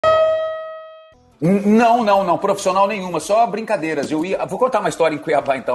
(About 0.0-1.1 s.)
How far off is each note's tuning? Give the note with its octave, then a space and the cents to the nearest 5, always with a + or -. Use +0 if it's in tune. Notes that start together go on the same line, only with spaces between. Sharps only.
D#5 +40